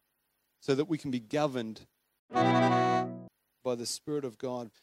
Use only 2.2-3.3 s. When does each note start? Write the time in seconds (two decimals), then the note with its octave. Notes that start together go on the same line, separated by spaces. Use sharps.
2.34 B2 F#3 B3 E4 F#4
2.44 G4
2.53 F#4
2.61 G4
2.69 F#4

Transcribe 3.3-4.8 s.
by the Spirit of God.